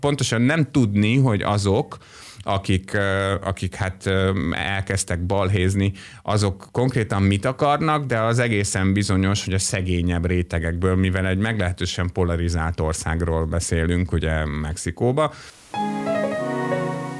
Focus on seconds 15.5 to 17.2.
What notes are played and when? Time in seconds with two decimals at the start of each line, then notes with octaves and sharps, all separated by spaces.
15.74 D#3 G#3 C#4 G#4 G#5
16.06 E5
16.15 D#5
16.23 C#5
16.31 D#5
16.39 C#3 E3 B3 F#4 A#4
16.71 C#5